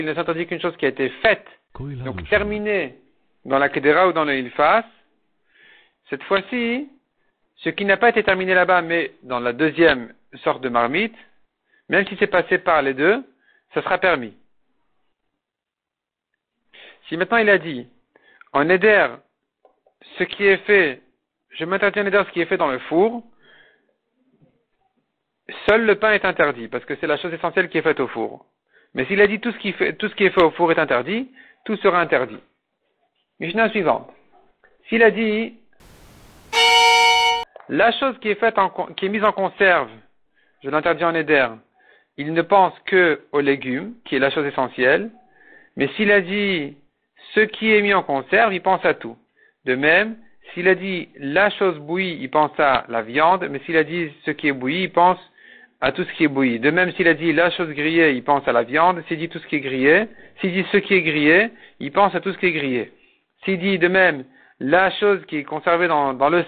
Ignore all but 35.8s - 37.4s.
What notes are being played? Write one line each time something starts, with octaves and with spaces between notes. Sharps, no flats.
A#4 F#5